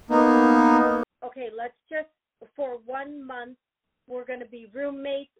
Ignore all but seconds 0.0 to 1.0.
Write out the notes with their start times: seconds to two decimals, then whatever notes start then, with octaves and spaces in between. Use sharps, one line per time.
0.10 A#3 B3 D#4